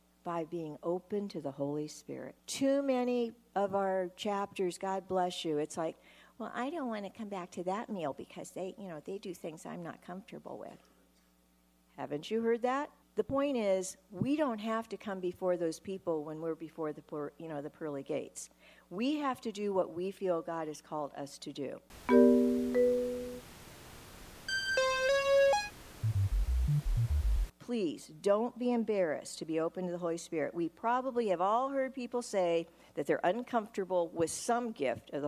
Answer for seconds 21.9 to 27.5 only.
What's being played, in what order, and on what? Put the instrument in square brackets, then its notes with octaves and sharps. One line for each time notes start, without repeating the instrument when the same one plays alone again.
[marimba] B3 G4 A#4 D5
B4
[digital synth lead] G6
C5
C#5
G#5
[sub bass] A2
G2
F#1
B1
D3
D#1
A#2
D2
G#1
F1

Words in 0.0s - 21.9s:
by being open to the Holy Spirit. Too many of our chapters, God bless you, it's like, well, I don't want to come back to that meal because they, you know, they do things I'm not comfortable with. Haven't you heard that? The point is, we don't have to come before those people when we're before the, you know, the pearly gates. We have to do what we feel God has called us to do.